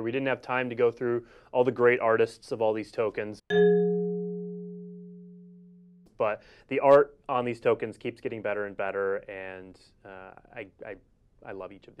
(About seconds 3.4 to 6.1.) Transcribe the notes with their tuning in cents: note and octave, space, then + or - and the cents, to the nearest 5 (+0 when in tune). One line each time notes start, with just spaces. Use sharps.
F3 +35 G#4 +0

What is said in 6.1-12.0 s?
but the art on these tokens keeps getting better and better, and uh, I, I, I love each of these.